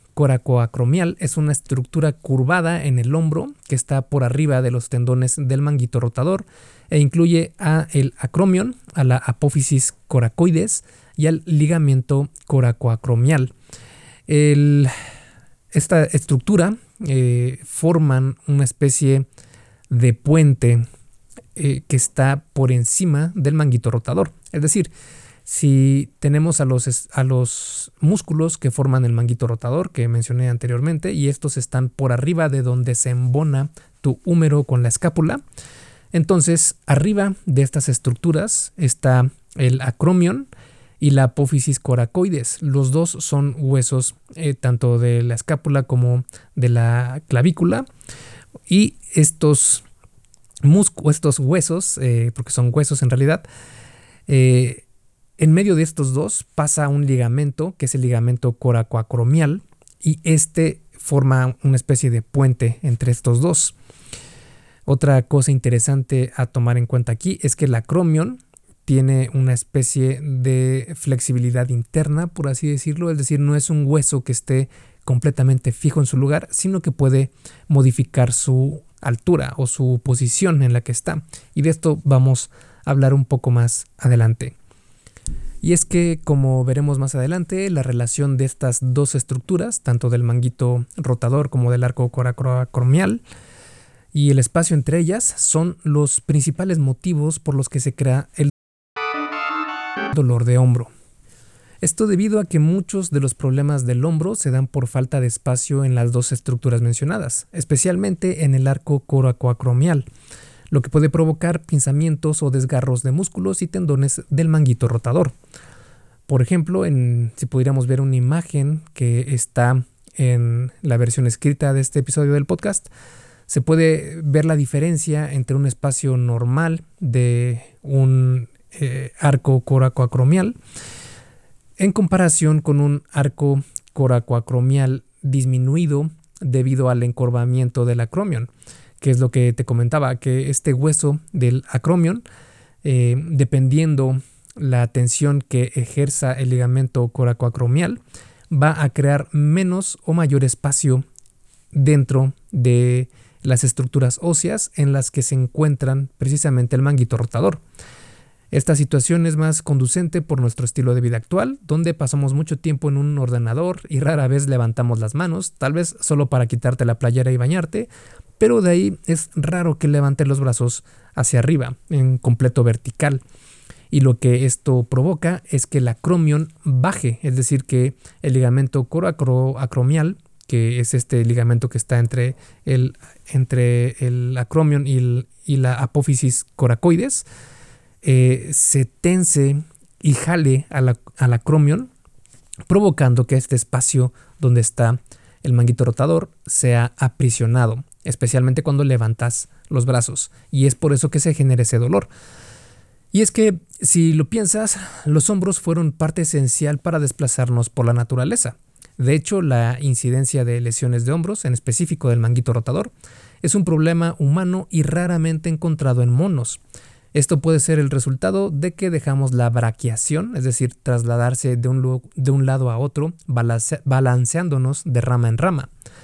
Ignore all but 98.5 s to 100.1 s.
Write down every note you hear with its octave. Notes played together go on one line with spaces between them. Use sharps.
A4 F#5 B5 D6 D#6
D4 D#5
D#5 F5 A5 C6 C#6 E6
D#4 A5 E6
F#5 A5 C#6
G#3 A3 C#4 G4 G5